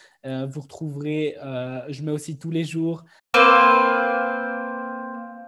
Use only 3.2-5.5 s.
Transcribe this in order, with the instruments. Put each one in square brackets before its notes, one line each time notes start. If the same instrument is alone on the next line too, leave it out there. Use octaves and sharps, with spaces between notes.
[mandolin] A#3 C4 B4 C5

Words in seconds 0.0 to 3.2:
Euh, vous retrouverez, euh, je mets aussi tous les jours,